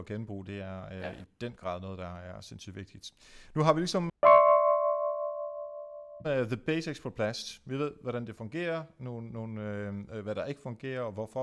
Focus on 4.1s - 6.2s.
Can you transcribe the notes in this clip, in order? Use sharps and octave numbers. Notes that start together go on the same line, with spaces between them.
D5 E5 C6 C#6